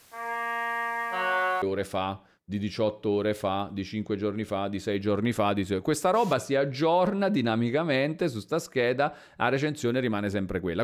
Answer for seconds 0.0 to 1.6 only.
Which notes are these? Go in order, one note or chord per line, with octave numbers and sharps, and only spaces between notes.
A#3
F#3